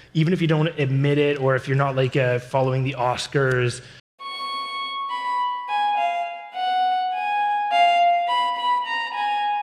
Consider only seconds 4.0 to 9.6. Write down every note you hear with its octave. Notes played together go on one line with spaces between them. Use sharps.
C#6
B5
G#5
F5
F#5
G#5
F5
B5
B5
A#5
G#5